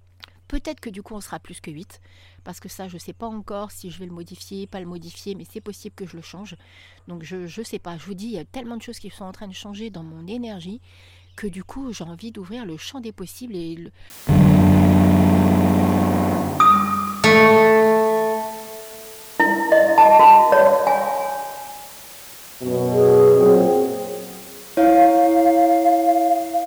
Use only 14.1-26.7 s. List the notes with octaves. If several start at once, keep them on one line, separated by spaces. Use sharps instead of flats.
F#2 D3
D#6
A3
E4
D#5
A5
F#4
C#5
G#5
F#2 B2
G#4
A#2 F#3 C4
E4 C#5 F5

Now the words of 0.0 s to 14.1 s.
Peut-être que du coup on sera plus que 8, parce que ça je ne sais pas encore si je vais le modifier, pas le modifier, mais c'est possible que je le change. Donc je ne sais pas, je vous dis, il y a tellement de choses qui sont en train de changer dans mon énergie que du coup j'ai envie d'ouvrir le champ des possibles et